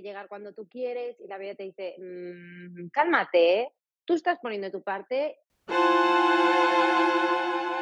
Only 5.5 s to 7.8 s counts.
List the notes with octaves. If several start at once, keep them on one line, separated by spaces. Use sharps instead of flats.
E4 F4 C5 F#5 G#5 A5